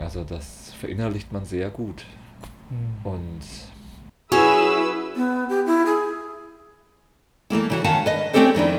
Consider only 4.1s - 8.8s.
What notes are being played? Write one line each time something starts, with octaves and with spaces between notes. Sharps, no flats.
C#4 E4 F#4 G#4 B4 E6
B3
G4
E4
G#4
E3 A3 A#3 E4
C#3 E3 F#4
D#3 C#4 F5 F#5 A5
B4 D#5
A3 C4 C#4 G4 A4 C5
F2 D#3 D4 E4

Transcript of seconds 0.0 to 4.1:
Also das verinnerlicht man sehr gut. Mhm. Und